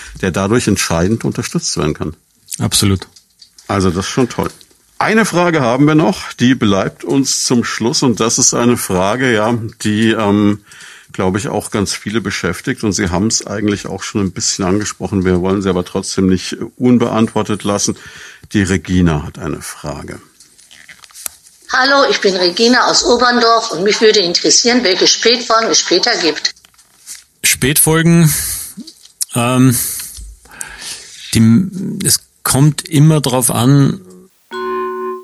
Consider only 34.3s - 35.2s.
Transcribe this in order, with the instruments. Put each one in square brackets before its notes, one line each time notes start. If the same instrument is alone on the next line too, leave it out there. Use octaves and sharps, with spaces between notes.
[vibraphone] A#3 F#4 C6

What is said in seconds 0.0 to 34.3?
der dadurch entscheidend unterstützt werden kann. Absolut. Also das ist schon toll. Eine Frage haben wir noch, die bleibt uns zum Schluss und das ist eine Frage, ja, die ähm, glaube ich, auch ganz viele beschäftigt. Und Sie haben es eigentlich auch schon ein bisschen angesprochen. Wir wollen sie aber trotzdem nicht unbeantwortet lassen. Die Regina hat eine Frage. Hallo, ich bin Regina aus Oberndorf und mich würde interessieren, welche Spätfolgen es später gibt. Spätfolgen, ähm, die, es kommt immer darauf an,